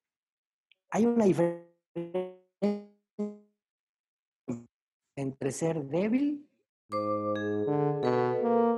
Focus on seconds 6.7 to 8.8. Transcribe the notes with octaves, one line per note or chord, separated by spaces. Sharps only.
G#2 C5 D6
G#4
D3
B2 A4 B4
A#3